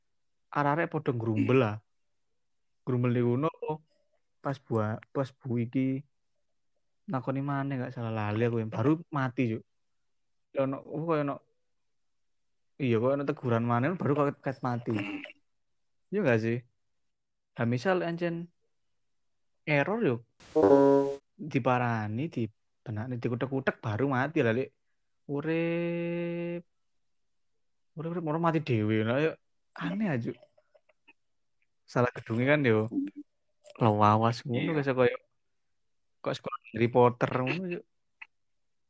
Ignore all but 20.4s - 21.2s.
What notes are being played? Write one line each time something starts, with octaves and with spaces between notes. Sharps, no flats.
D#3
G2
C#3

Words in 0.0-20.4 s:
arek-arek padha grumbel lah. Grumbel di kuno pas buah pas bu iki nakoni maneh gak salah lali aku yang baru mati ya ono oh, koyo ono iya kok ono teguran maneh baru kok ket mati iya gak sih? Nah misal ancen error yuk